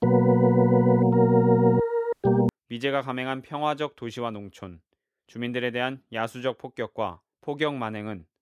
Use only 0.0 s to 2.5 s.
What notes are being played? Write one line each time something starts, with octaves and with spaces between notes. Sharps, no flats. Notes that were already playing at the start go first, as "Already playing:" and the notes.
B2 F#3 A#3 B4
A#4
B2 G3 A#3 G4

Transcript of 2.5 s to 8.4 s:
미제가 감행한 평화적 도시와 농촌, 주민들에 대한 야수적 폭격과 포격 만행은